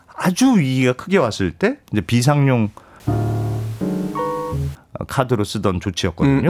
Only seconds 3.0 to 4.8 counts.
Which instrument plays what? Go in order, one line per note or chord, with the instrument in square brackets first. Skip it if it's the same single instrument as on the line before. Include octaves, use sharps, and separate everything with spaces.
[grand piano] D1 D#4 F4 [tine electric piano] A2
[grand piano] D3 D#3 G#3 [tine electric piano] F#3
[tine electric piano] B4 A#5 C#6
D#2 C#3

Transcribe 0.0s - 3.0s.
아주 위기가 크게 왔을 때 이제 비상용